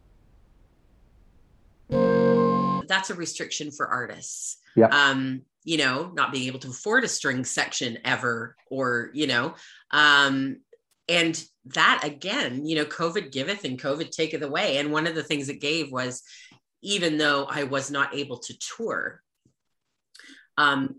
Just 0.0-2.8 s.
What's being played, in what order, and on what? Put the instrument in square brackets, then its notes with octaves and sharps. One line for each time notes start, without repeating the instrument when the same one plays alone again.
[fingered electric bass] C#3 F#3 [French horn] A#3 [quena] C5
[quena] C6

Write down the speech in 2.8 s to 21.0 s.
that's a restriction for artists. Yeah. Um, you know, not being able to afford a string section ever, or you know, um, and that again, you know, COVID giveth and COVID taketh away. And one of the things it gave was, even though I was not able to tour, um,